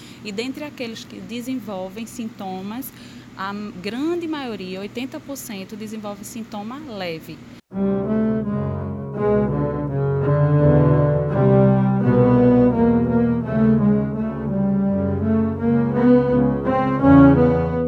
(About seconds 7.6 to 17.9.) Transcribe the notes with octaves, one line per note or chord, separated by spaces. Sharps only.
D2 C3 G3
A3
F#2 C#3 G#3
C#2 B2 G#3
D3
F#2 C#3
D3
E2 B2
C2 C3 G3
C2 B2 B3
E2 B2 A#3
A#3
D#2 C#3 A3
G#3
D2 C#3 A3
G3
F#2 C#3
A3
C#2 C#3 A#3
B3
C#2 C#3
C4
E2 C#3 C#4
B3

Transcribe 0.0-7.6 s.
e dentre aqueles que desenvolvem sintomas, a grande maioria, 80%, desenvolve sintoma leve.